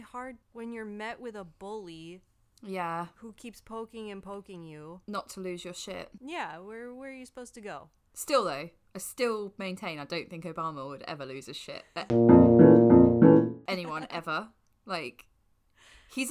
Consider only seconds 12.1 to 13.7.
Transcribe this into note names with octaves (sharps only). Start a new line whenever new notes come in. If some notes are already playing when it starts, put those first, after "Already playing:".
Already playing: A#2
F2
E3 A3 C#4
F2
E3 A3 C#4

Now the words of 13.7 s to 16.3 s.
anyone ever. Like he's